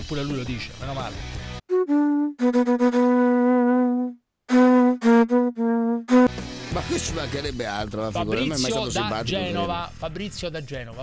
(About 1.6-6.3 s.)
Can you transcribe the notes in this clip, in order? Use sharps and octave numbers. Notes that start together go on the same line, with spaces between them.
F#4
D4
B3
B3
B3
B3
B3
B3
A#3
B3
A#3
B3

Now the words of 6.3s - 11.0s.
Ma qui ci mancherebbe altro, la figura. A me è mai Fabrizio stato da. Genova. Fabrizio da Genova.